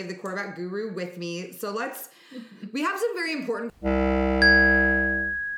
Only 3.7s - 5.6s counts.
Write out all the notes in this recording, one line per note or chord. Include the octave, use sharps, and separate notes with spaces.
C2
G#6